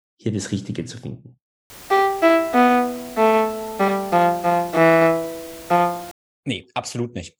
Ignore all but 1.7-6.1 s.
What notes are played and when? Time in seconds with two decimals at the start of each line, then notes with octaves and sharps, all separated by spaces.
1.91 G4
2.23 E4
2.54 B3
3.17 A3
3.80 G3
4.13 F3
4.44 F3
4.75 E3
5.71 F3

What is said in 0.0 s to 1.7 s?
hier das Richtige zu finden.